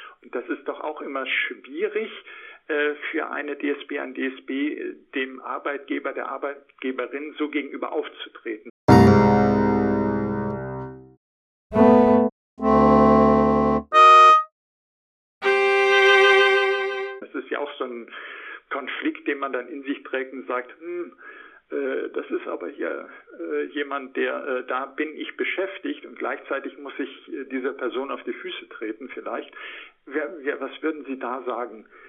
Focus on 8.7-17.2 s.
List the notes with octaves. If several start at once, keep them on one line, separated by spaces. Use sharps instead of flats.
C2 G2 A3 A#5
G#2
A3 B3
D2 A3 C4
F#4 A#4 D#5
G4 C5